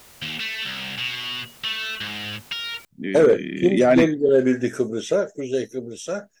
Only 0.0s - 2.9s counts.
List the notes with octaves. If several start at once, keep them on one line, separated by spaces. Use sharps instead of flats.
D#2
A3
C2
B2
A3
G#2
A#4